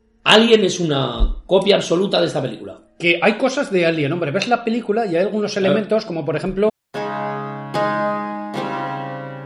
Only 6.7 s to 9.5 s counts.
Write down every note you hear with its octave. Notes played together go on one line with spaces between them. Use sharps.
C#3 G#3 D#4 G#4
G#3 D#4 G#4
C#3 G3 C4 G4